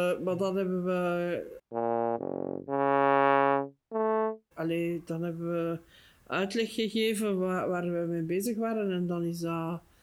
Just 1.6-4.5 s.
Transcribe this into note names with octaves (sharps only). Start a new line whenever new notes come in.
A#2
F#1
C#3
A3